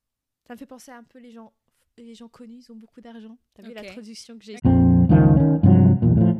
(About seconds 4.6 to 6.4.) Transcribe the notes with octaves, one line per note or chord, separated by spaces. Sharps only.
A#1 F2 C4
C#2 F#2 D#3 F3
D#3 C#4
G2 C3 F3 F#3
B1 E2 A#2
A2 F3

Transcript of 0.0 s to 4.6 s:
ça me fait penser un peu les gens, les gens connus, ils ont beaucoup d'argent. T'as vu Ok. la traduction que j'ai Ok.